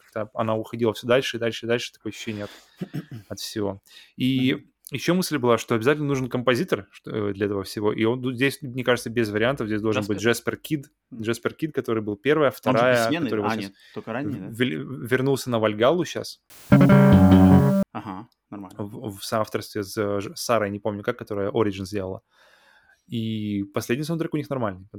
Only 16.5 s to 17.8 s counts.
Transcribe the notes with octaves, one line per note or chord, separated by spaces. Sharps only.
C#3 G3
F#3
C#3 G3
F#2
F#2
C#3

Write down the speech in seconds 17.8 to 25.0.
Ага, нормально. В, в соавторстве с э, Сарой, не помню как, которая Origin сделала. И последний саундтрек у них нормальный.